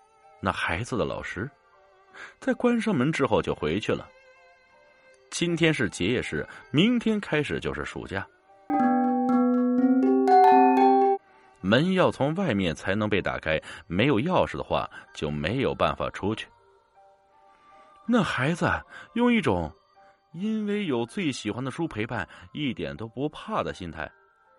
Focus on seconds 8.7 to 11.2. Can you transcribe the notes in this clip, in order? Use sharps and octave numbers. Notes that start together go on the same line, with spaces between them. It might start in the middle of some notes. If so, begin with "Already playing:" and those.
Already playing: D4 G5
B3
B3
B3
B3
C4
G4
G4 F#5
A5
C4
G4 G5
G4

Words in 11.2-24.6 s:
门要从外面才能被打开，没有钥匙的话就没有办法出去。那孩子用一种因为有最喜欢的书陪伴，一点都不怕的心态，